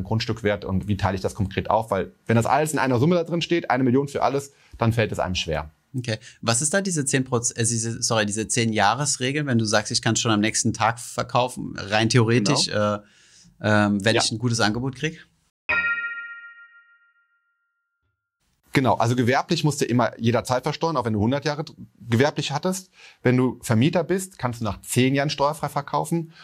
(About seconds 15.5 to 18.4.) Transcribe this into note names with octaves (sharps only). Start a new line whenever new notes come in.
F6 A#6 D7 D#7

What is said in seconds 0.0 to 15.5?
Grundstück wert und wie teile ich das konkret auf, weil wenn das alles in einer Summe da drin steht, eine Million für alles, dann fällt es einem schwer. Okay. Was ist da diese 10 äh, diese, sorry, diese 10 Jahresregel, wenn du sagst, ich kann schon am nächsten Tag verkaufen, rein theoretisch, genau. äh, ähm, wenn ja. ich ein gutes Angebot kriege?